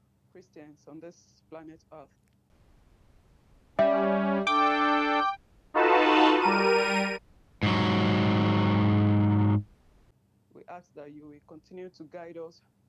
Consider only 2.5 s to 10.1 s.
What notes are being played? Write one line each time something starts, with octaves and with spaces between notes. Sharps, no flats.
G3 C#4 E5
D4 A4 G5 D6
D#4 F4 F#4 A4 B4 A5
G3 A#4 D#7
G#2 F#3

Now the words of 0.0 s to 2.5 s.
Christians on this planet Earth,